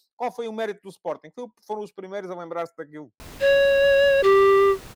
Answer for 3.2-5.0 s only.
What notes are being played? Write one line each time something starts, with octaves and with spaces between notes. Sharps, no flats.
C#5
G4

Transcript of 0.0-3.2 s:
Qual foi o mérito do Sporting? foram os primeiros a lembrar-se daquilo.